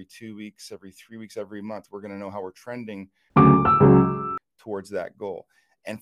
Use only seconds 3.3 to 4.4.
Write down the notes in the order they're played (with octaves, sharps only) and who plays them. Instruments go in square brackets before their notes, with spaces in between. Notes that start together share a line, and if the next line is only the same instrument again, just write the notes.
[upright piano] D2 C#3 F#3 D6
E6
C#2 C#3 F#3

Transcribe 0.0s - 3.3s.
two weeks, every three weeks, every month, we're going to know how we're trending